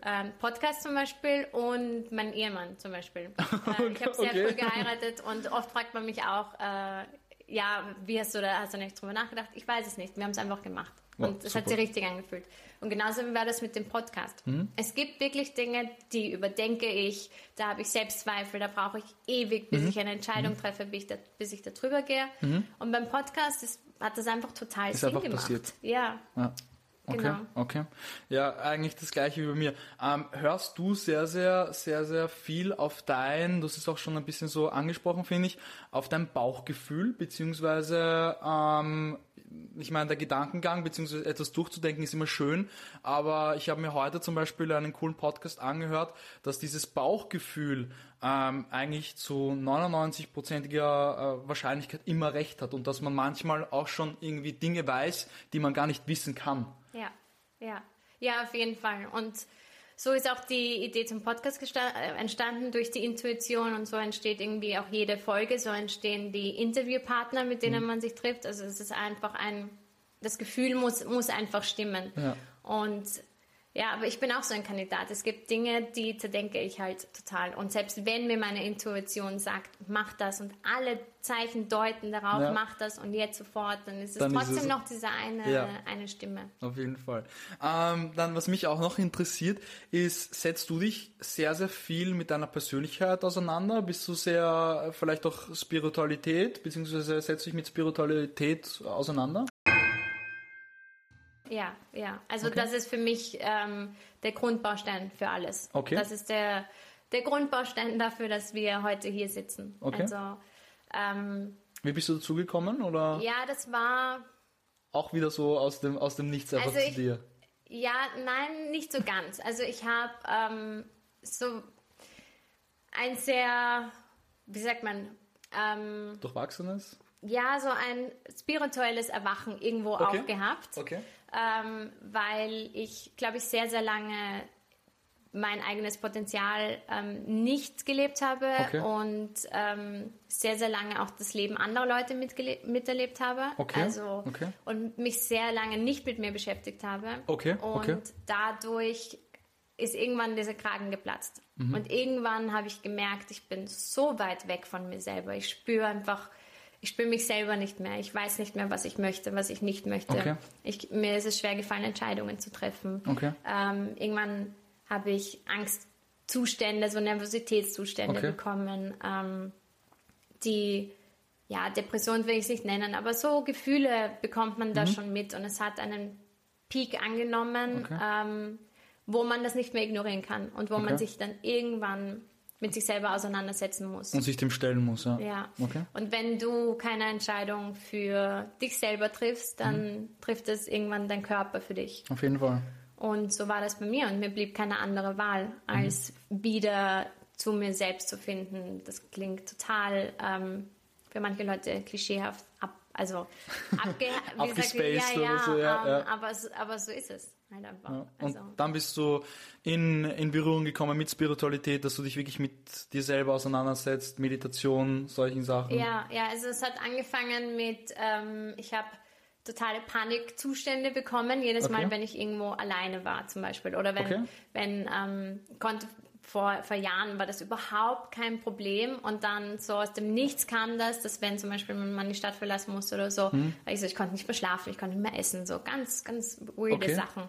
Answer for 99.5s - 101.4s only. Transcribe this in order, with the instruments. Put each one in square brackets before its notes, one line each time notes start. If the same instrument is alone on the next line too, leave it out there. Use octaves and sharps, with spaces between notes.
[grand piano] G6 C7 D#7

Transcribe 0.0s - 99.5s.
Ähm, Podcast zum Beispiel und mein Ehemann zum Beispiel. Äh, ich habe sehr Okay. früh geheiratet und oft fragt man mich auch, äh, ja, wie hast du da, hast du nicht drüber nachgedacht? Ich weiß es nicht, wir haben es einfach gemacht. Und es hat sich richtig angefühlt. Und genauso war das mit dem Podcast. Mhm. Es gibt wirklich Dinge, die überdenke ich, da habe ich Selbstzweifel, da brauche ich ewig, bis Mhm. ich eine Entscheidung treffe, bis ich da, bis ich da drüber gehe. Und beim Podcast ist, hat das einfach total Ist Sinn einfach gemacht. passiert. Ja. Ja. Okay, Genau. okay. Ja, eigentlich das gleiche wie bei mir. Ähm, hörst du sehr, sehr, sehr, sehr viel auf dein, hast es auch schon ein bisschen so angesprochen, finde ich, auf dein Bauchgefühl, beziehungsweise, ähm, ich meine, der Gedankengang, beziehungsweise etwas durchzudenken ist immer schön, aber ich habe mir heute zum Beispiel einen coolen Podcast angehört, dass dieses Bauchgefühl ähm, eigentlich zu 99-prozentiger äh, Wahrscheinlichkeit immer recht hat und dass man manchmal auch schon irgendwie Dinge weiß, die man gar nicht wissen kann. Ja, ja. Ja, auf jeden Fall. Und so ist auch die Idee zum Podcast äh, entstanden durch die Intuition und so entsteht irgendwie auch jede Folge, so entstehen die Interviewpartner, mit denen man sich trifft. Also es ist einfach ein, das Gefühl muss, muss einfach stimmen. Ja. Und ja, aber ich bin auch so ein Kandidat. Es gibt Dinge, die zerdenke ich halt total. Und selbst wenn mir meine Intuition sagt, mach das und alle Zeichen deuten darauf, Ja. mach das und jetzt sofort, dann ist es Dann ist trotzdem es- noch diese eine, Ja. eine Stimme. Auf jeden Fall. Ähm, dann, was mich auch noch interessiert, ist, setzt du dich sehr, sehr viel mit deiner Persönlichkeit auseinander? Bist du sehr, vielleicht auch Spiritualität, beziehungsweise setzt du dich mit Spiritualität auseinander?